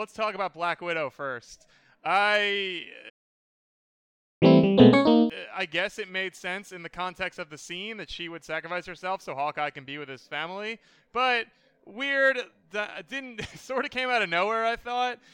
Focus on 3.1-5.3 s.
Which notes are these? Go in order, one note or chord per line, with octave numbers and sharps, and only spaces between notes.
E3 G3 A3 C4 E4
G3
B2 G#3 A3 B3 C4
C#4 C#5 C#6
A#3 D#4